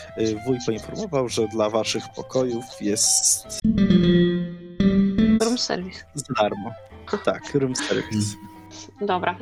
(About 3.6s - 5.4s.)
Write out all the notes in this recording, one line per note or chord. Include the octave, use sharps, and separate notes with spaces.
A3
G3
F3
F3
G3
A3